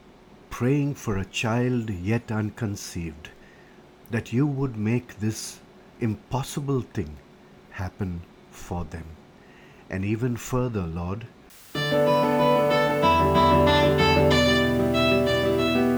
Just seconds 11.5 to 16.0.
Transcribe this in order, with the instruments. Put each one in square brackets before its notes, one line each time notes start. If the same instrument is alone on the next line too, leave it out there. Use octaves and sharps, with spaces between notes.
[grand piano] D3 [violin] D5
[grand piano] B3 D4 A4
[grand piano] D3 [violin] B4
[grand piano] B3 D4 A4
[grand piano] D3 [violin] B4
[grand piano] B3 D4 A4
[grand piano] D3 [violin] A4
[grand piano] B3 D4 A4
[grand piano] E2 [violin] E4
[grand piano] D3 G3 D4
[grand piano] E2 [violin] E4
[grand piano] D3 G3 D4
[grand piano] E2 [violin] D4
[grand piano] D3 G3 D4
[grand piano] E2 [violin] A4
[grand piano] D3 G3 D4
[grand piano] B2 [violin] D5
[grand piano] G3 E4
B2
G3 E4
[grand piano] B2 [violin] E5
[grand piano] G3 E4
[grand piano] B2 [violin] D5
[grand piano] G3 E4
[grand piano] B2 [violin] E5
[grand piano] B3 G4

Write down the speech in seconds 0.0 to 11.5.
praying for a child yet unconceived, that you would make this impossible thing happen for them. And even further, Lord,